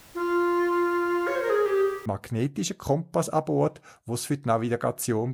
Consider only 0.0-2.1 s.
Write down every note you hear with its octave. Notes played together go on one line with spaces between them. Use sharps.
F4
C#5
C5
A#4
G#4
G4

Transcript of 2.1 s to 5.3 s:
magnetischen Kompass an Bord, was es für die Navigation